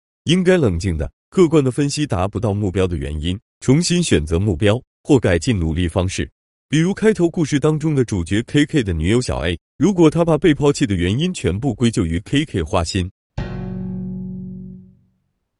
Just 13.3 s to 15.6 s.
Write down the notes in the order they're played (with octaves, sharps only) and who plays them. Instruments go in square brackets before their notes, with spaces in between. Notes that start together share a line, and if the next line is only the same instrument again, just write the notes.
[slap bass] F#1 A#2 F#3